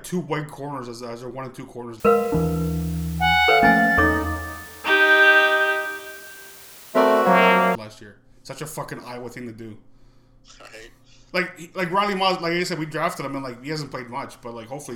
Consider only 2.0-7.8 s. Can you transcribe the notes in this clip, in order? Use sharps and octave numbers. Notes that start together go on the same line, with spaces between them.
G#3 A#4 B4 F5
D#2 E3 D4
F#5 G#5
A4 B4 C#5 F5
F3 A3 A#3 C#4 G#5 A6
E2 D#4 A4 C#5 D6
D#4 G4
A3 C4 F#4 A#4 D5 E5
F3 F#3 A#3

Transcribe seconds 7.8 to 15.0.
last year. Such a fucking Iowa thing to do. right? Like like Riley Moss, like I said, we drafted him and like he hasn't played much, but like hopefully